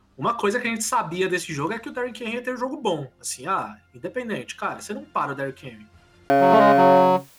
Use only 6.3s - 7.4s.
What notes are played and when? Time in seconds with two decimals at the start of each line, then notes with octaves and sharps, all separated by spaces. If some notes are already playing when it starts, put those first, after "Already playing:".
Already playing: C#3
6.40 F#3
6.52 A3
6.59 G#3
6.77 F#3